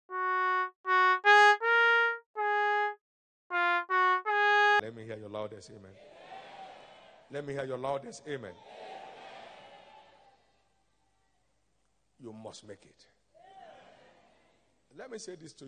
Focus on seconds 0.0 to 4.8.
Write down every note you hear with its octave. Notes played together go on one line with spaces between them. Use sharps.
F#4
F#4
G#4
A#4
G#4
F4
F#4
G#4